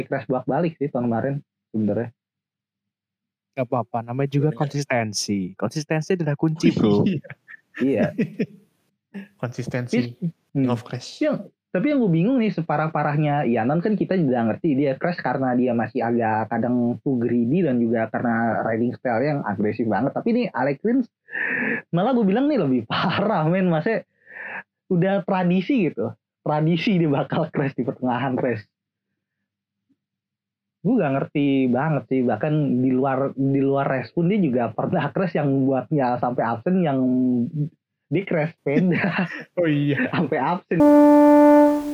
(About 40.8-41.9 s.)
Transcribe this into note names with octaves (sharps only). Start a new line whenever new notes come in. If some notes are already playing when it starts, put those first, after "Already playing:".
Already playing: D4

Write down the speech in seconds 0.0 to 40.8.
crash bolak balik sih tahun kemarin sebenarnya. Gak apa-apa, namanya juga Bener. konsistensi. Konsistensi adalah kunci bro. Iya. Konsistensi Hmm. of crash. yang tapi yang gue bingung nih separah-parahnya Yanon kan kita juga ngerti dia crash karena dia masih agak kadang too greedy dan juga karena riding style yang agresif banget tapi nih Alex Rins malah gue bilang nih lebih parah men masnya udah tradisi gitu tradisi dia bakal crash di pertengahan race gue gak ngerti banget sih. Bahkan di luar di luar race pun dia juga pernah crash yang buatnya sampai absen yang dia crash sepeda. Oh iya. sampai absen